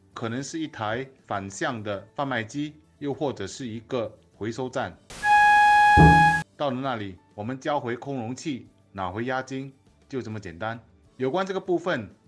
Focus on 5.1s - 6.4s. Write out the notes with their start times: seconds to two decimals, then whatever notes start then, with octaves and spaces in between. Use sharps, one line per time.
5.23 G#5
5.97 D#2 D3 E3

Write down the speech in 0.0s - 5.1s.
可能是一台反向的贩卖机，又或者是一个回收站。